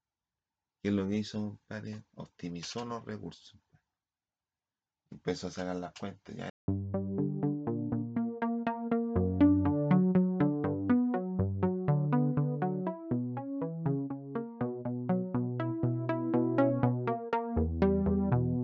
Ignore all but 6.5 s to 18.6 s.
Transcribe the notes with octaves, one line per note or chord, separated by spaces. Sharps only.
G2
G3
D3
D3
A#2
A#2
A#3
A#3
A#3
A#3
F#2
D4
D3
F#3
F#3
D3
G2
B3
F#3
G2
F#3
D3
B3
D3
F#3
E4
B2
C#4
E3
C#3
C#3
A#3
B2
B2
F#3
B2
E4
B2
E4
B2
C#4
B2
A#3
A#3
E2
G3
E2
B2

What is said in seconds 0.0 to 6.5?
¿Qué es lo que hizo, compadre? Optimizó los recursos. Empezó a sacar las cuentas, ya